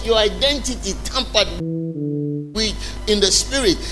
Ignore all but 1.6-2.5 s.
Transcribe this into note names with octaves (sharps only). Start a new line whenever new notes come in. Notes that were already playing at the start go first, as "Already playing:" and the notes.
Already playing: E3
D3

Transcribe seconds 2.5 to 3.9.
with in the spirit?